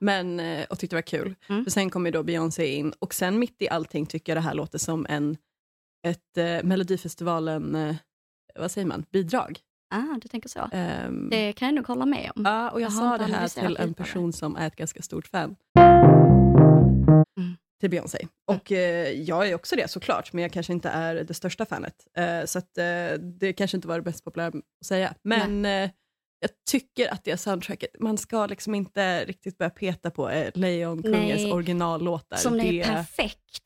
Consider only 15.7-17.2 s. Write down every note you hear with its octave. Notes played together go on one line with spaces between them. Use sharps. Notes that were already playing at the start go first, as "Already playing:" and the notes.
C2 F4
C3 D#3
C2
C3 D#3
C2
D#3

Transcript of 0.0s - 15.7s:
Men, eh, och tyckte det var kul. Mm. För sen kommer då Beyoncé in och sen mitt i allting tycker jag det här låter som en, ett eh, Melodifestivalen, eh, vad säger man, bidrag. Ah, du tänker så. Ehm, Det kan jag nog hålla med om. Ja, och jag, sa det här till en person som är ett ganska stort fan